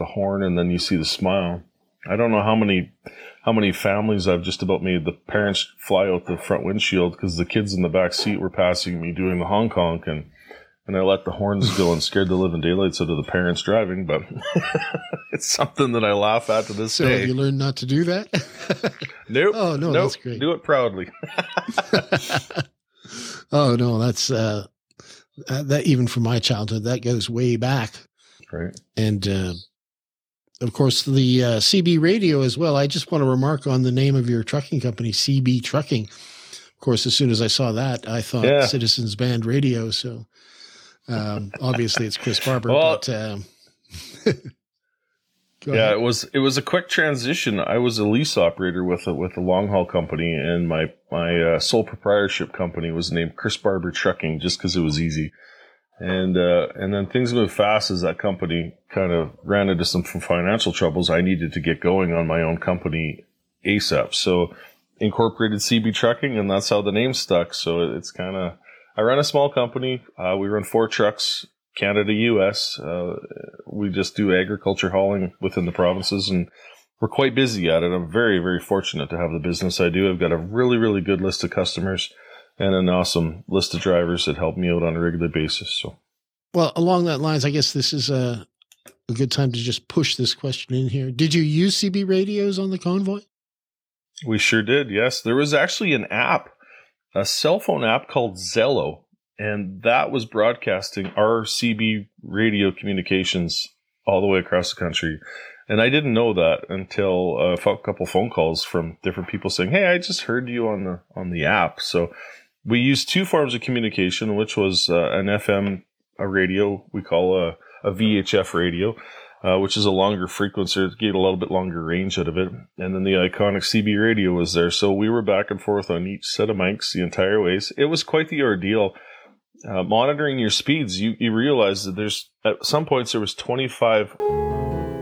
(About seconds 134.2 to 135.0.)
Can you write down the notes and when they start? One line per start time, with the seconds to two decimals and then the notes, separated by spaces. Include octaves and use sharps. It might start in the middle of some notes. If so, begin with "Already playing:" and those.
Already playing: G#4
134.29 D2
134.50 C3
134.71 E3